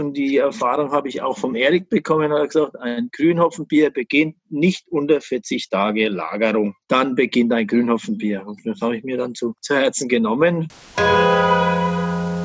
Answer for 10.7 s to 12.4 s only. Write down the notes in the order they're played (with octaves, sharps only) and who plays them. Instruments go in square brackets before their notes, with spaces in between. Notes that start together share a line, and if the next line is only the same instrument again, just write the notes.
[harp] F2 [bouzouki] G#3 [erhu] B4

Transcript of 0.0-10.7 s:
Und die Erfahrung habe ich auch vom Erik bekommen. Er hat gesagt, ein Grünhopfenbier beginnt nicht unter 40 Tage Lagerung. Dann beginnt ein Grünhopfenbier. Und das habe ich mir dann zu, zu Herzen genommen.